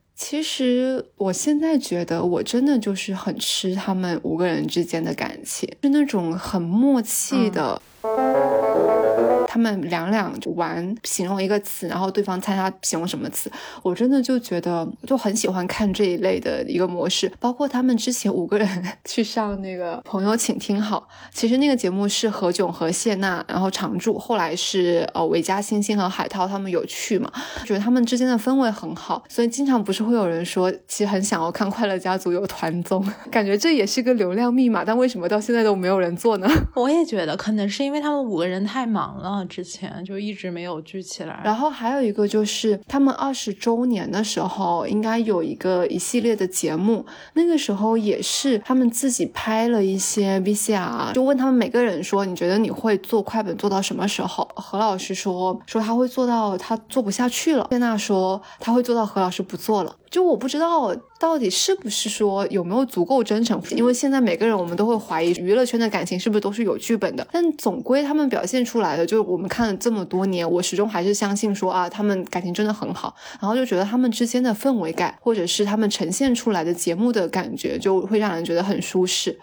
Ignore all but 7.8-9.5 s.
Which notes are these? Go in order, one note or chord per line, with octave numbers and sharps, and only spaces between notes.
A3
C4
C#3
A2
A3
E2
A3
A2
A#2
B3